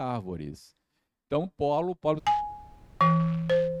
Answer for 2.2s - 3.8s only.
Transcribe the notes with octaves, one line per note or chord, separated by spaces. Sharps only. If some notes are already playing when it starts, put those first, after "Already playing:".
G#5
E3
C5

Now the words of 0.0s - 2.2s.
árvores. Então, Paulo, Paulo